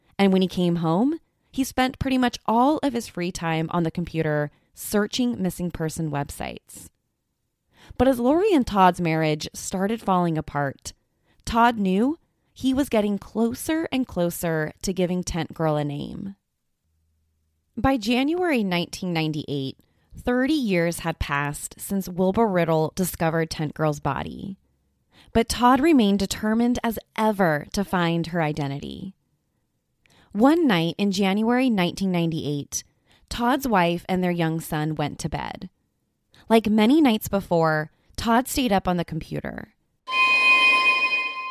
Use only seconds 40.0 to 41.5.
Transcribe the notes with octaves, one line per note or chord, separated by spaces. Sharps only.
C6 D#7